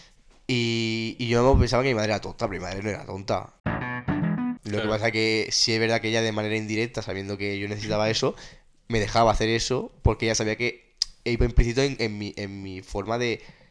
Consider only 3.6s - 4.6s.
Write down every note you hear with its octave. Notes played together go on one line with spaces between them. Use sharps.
A1 D2 A2
B2
G1 F#3 C4 D4
E3 G#3
B3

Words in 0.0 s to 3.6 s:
Y, y yo pensaba que mi madre era tonta, pero mi madre no era tonta.